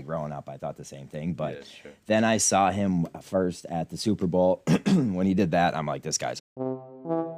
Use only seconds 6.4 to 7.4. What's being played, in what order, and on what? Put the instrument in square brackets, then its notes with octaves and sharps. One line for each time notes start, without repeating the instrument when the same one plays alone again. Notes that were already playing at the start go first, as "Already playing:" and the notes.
[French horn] C3
E3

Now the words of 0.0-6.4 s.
growing up, I thought the same thing. But Yeah, then I saw him first at the Super Bowl when he did that. I'm like, this guy's